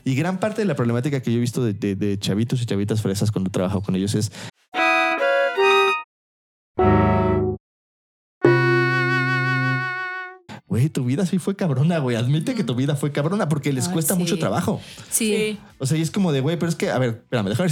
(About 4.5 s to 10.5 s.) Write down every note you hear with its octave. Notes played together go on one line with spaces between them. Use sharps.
E4 F#5 D#6
B4 C#5 F5
G4 A#5 D#6
D#2 G#2 F#3 F#4 E5
C3 F4 F#4